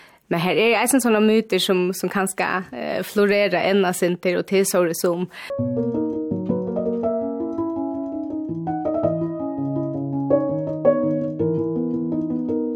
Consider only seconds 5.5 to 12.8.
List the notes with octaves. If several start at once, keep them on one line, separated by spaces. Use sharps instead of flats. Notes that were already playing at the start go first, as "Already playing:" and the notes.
Already playing: C#5
B2
A#3
D#4 A#4
D#4
F#3
F#3 B4
A#3
D#5
A#3
A#3 E5
C#4
E4
E4
C#4
C#4
D#4
D#4
E3
D#4 F#5
D#4 D#5
E5
E3 D#5
E4
C#4
C#3
E4
C#3
C#4
D#4 C#5
D#3
D#4
B3 C#5
D#3
D#3
E3 A#4
E3
B3
E3
D#4
B3
D#4 A#4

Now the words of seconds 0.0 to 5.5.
Men här är det en sån myter som som kanske eh, florera ända sen till och till så som